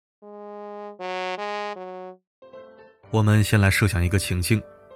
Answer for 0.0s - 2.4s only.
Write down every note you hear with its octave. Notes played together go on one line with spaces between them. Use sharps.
G#3
F#3
G#3
F#3